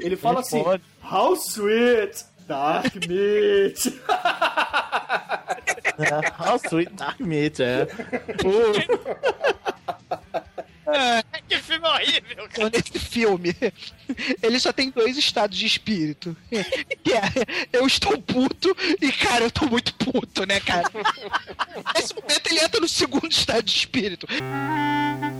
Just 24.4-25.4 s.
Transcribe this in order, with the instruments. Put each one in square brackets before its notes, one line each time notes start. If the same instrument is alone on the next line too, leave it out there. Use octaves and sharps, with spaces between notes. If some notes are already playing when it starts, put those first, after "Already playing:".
Already playing: [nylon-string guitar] C3
[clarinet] C#4
D#4
D4
D4